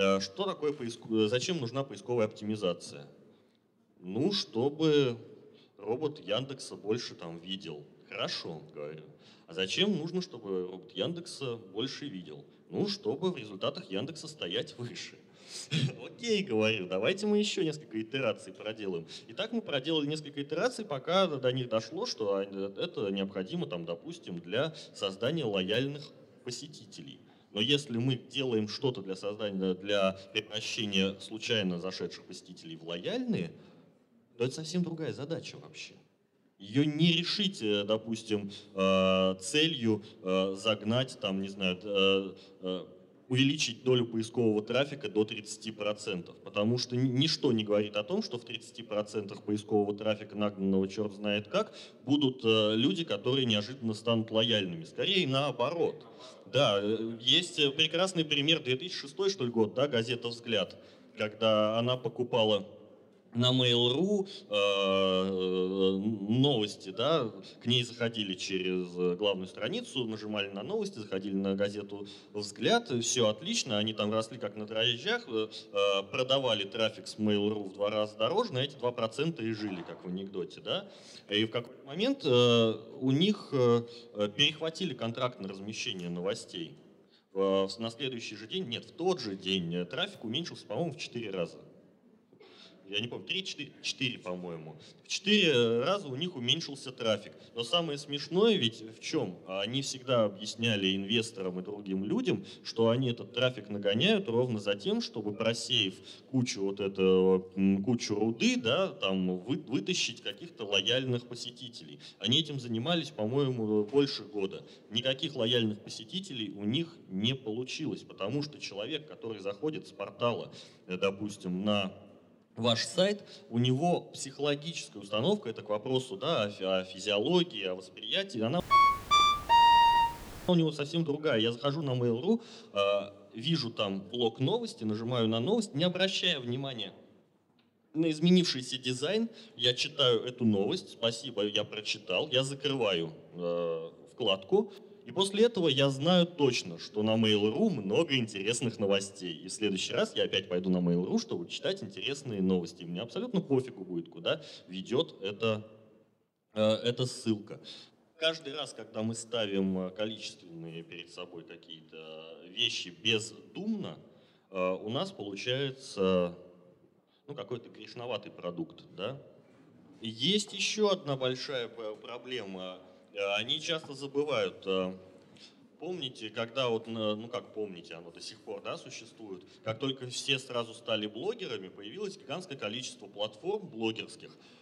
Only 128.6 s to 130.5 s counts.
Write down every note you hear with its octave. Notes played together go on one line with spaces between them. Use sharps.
C#6
D6
A#5